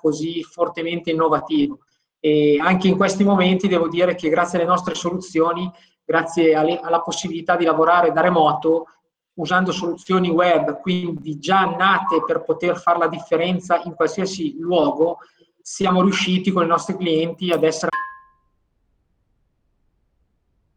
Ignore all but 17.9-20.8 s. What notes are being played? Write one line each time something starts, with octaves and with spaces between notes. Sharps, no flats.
C6 G#6 A6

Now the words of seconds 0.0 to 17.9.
così fortemente innovativo. E anche in questi momenti devo dire che grazie alle nostre soluzioni, grazie alle, alla possibilità di lavorare da remoto, usando soluzioni web, quindi già nate per poter fare la differenza in qualsiasi luogo, siamo riusciti con i nostri clienti ad essere